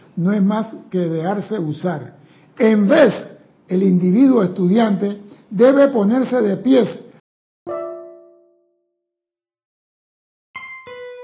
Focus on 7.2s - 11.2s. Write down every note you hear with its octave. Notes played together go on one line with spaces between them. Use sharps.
F4 D5 E5
C6
B4